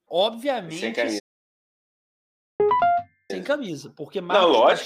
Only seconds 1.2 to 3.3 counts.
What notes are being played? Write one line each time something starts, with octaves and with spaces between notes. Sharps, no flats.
G#4
B5
F5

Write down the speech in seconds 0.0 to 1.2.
Obviamente sem camisa.